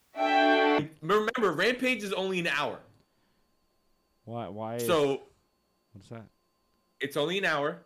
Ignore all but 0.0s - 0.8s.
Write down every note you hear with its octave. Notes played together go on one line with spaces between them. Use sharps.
D4 F#4 A4 E5 G5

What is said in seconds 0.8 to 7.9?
And remember, Rampage is only an hour, why? Why? So what's that? it's only an hour.